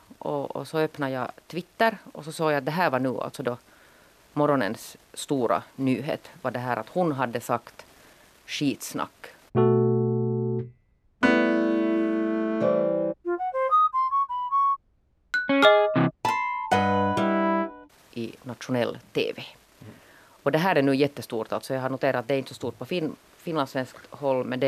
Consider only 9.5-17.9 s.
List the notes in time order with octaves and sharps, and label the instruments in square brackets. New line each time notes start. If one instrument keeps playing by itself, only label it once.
[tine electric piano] B2 A3 F#4 A4
[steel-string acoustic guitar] G3 [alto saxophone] A3 [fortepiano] B3 [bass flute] E4
[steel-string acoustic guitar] E3 G3 C4
[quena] F4
F#5
C5
D#6
C6
C#6
B5
C#6
[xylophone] F#6
[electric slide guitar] C#4
[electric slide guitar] G#4 [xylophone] D#5 D6 F6
[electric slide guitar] C3 E3
[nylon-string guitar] A5 [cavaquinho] B5 C6
[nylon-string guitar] G2 [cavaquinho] B4 D#5 F#5
[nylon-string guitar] G3 [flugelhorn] E4